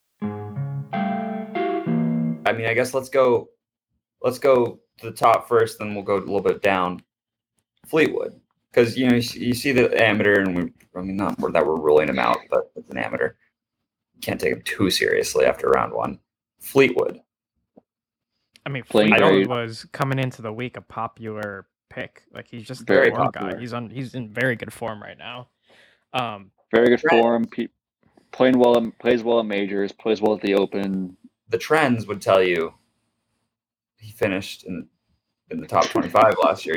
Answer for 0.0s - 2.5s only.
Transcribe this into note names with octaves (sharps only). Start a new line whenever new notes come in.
G#2 G#3
C#3
G3 A3 F5 G5
E4 F#4 G4 F5
E3 A#3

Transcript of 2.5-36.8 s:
I mean, I guess let's go. Let's go to the top first, then we'll go a little bit down. Fleetwood, because you know you see, you see the amateur, and we. I mean, not that we're ruling him out, but it's an amateur. Can't take him too seriously after round one. Fleetwood. I mean, Playing Fleetwood great. was coming into the week a popular pick. Like he's just Very a form guy. He's on. He's in very good form right now. Um, Very good Right. form. Pe- playing well, plays well in majors. Plays well at the Open. The trends would tell you he finished in in the top twenty five last year.